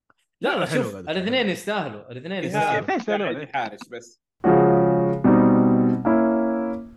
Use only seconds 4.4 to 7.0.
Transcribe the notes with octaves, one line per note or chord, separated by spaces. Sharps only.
C#3 F3 G#3 C#4 F#4
B2 G3 C4 D#4
A#3 C#4 E4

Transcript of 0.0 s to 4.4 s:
لا لا، شوف الاثنين. يستاهلوا. الاثنين إيهاب، يستاهلوا. يستاهلون، قاعد إيه. يحارش بس.